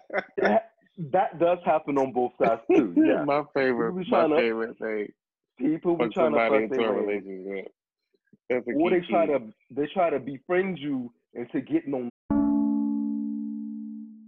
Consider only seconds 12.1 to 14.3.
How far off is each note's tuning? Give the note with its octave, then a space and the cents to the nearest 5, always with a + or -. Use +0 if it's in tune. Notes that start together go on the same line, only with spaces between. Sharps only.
A3 +0 D4 -45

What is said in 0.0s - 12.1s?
it, that does happen on both sides too. Yeah. my favorite, my to- favorite thing. People be trying to somebody fuck into their a relationship. That's a or they key try to they try to befriend you into getting on